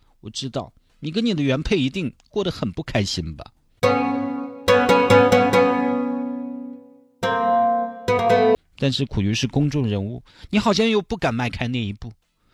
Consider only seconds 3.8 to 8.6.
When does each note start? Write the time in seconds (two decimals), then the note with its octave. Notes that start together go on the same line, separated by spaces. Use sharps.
3.83 B3 C#4
4.68 B3 C#4
4.89 B3 C#4
5.10 B3 C#4
5.32 B3 C#4
5.53 B3 C#4
7.23 A#3 C4
8.08 B3
8.19 A#3
8.30 A3 B3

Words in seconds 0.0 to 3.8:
我知道你跟你的原配一定过得很不开心吧。